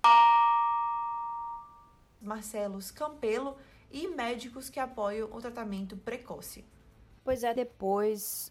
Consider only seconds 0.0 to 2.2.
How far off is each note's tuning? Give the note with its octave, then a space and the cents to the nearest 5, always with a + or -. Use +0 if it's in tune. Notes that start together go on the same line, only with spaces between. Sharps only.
A#5 +0 D6 +0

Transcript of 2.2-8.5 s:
Marcelo Campelo, e médicos que apoiam o tratamento precoce. Pois é, depois